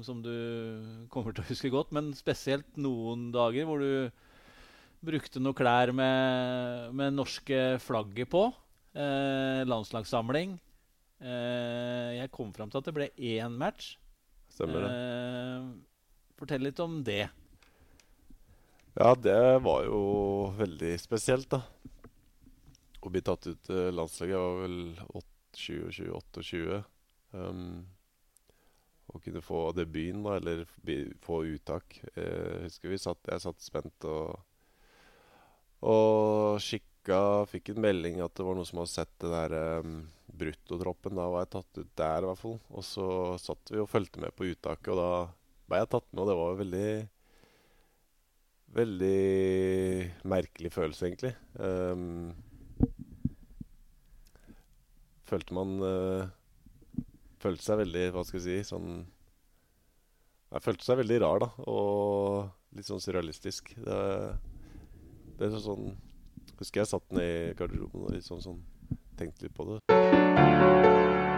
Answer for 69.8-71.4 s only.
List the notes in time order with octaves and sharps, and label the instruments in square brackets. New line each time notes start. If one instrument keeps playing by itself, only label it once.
[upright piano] F#3 A4
F#3 D4
D2 F4
F#3 F#4
A4